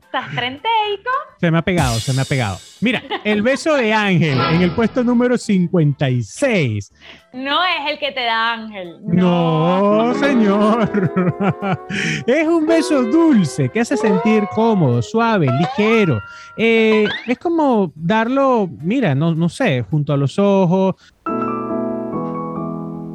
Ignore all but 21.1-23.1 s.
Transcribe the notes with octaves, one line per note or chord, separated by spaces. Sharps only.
B2 A3 E4 E6
E6
D6
B2 A3 E4
E3 G#3 B3 E4 C#6
C#6
E3 G#3 B3 E4 D6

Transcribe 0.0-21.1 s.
¿Estás trenteico? Se me ha pegado, se me ha pegado. Mira, el beso de Ángel en el puesto número 56. No es el que te da Ángel. No, señor. es un beso dulce que hace sentir cómodo, suave, ligero. Eh, es como darlo, mira, no, no sé, junto a los ojos.